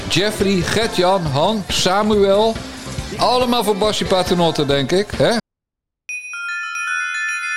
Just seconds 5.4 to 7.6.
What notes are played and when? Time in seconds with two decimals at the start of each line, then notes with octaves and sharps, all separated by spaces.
6.09 D#7
6.33 F6
6.49 A6
6.63 E6
6.75 D#7
6.87 F#6
7.00 C7
7.14 A6
7.29 D#7
7.43 C7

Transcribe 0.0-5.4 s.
Jeffrey. Gert-Jan. Han. Samuel. Allemaal voor Bassie Paternotte, denk ik. Hè?